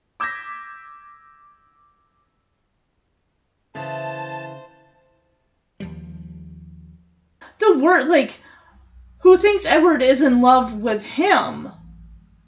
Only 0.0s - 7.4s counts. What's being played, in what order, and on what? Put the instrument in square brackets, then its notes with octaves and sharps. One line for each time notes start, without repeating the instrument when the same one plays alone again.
[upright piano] D6 E6 G6 G#6 A#6 B6
[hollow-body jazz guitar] C#3 [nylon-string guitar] E3 [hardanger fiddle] C5 [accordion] A5
[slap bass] D#2 F3 G3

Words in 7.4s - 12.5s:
the word like who thinks Edward is in love with him.